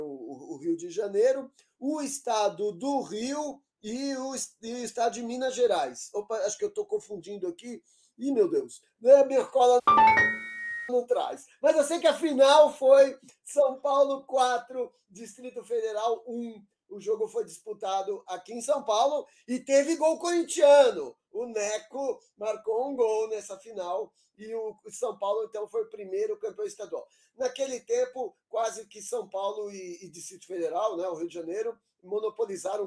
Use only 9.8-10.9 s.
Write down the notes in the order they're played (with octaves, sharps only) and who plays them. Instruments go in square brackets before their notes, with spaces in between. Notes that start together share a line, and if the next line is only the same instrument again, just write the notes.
[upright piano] D6
A5
C#7
A#6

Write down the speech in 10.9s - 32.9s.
não traz. Mas eu sei que a final foi São Paulo 4, Distrito Federal 1. O jogo foi disputado aqui em São Paulo e teve gol corintiano. O Neco marcou um gol nessa final e o São Paulo, então, foi o primeiro campeão estadual. Naquele tempo, quase que São Paulo e, e Distrito Federal, né, o Rio de Janeiro, monopolizaram